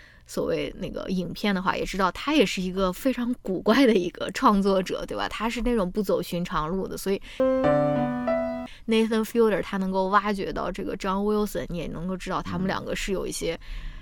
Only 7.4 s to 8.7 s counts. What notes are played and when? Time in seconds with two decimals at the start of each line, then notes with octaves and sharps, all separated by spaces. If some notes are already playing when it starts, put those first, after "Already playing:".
Already playing: C4 C5
7.64 D3 D5
7.96 B3
8.27 B3 E5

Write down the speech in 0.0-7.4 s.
所谓那个影片的话，也知道他也是一个非常古怪的一个创作者，对吧？他是那种不走寻常路的，所以